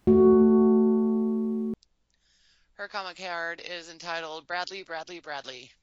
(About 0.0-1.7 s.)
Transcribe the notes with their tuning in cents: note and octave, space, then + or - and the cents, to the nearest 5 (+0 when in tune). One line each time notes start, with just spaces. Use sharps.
A3 +15 F#4 +10